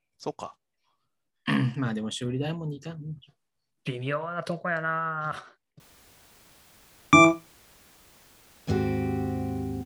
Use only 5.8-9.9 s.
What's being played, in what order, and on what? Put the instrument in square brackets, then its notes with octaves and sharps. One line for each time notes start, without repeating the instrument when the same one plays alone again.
[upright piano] E3 [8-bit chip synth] D6
[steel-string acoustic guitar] D#2 G#2 C4 F#4 G4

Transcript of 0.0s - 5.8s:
そうか。まあでも修理代も似た。微妙なとこやな。